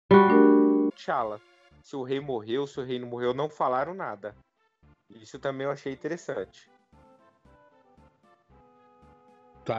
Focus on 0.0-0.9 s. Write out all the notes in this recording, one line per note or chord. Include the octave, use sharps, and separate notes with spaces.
G3 F#4
A3 D4 A#4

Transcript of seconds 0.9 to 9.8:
T'Challa. Se o rei morreu, se o rei não morreu, não falaram nada. Isso também eu achei interessante. Tá